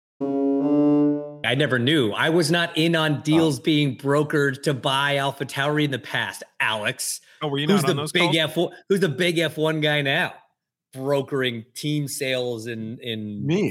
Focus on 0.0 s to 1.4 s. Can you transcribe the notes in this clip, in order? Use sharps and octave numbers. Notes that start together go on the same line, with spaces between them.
C#3
D3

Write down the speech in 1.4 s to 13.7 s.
I never knew. I was not in on oh. deals being brokered to buy AlphaTauri in the past. Alex, oh, were you who's not the those big calls? F1? Who's the big F1 guy now? Brokering team sales in in Me.